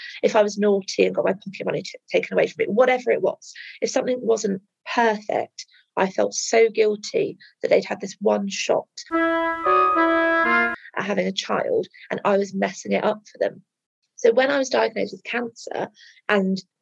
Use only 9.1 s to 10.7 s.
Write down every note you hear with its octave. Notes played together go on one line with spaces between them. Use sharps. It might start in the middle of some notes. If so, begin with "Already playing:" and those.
E4
F#4 C#5 D5 D6 D#6
E4
A#3 F4